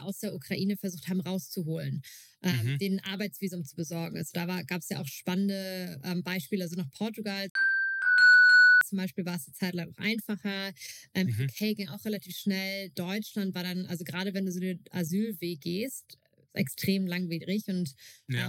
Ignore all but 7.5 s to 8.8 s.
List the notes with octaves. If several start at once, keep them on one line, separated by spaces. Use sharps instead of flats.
G6
F#6
F#6
F#6
F#6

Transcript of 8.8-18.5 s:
zum Beispiel war es eine Zeit lang noch einfacher. Ähm, Mhm. UK ging auch relativ schnell. Deutschland war dann, also gerade wenn du so den Asylweg gehst, extrem langwierig und Ja.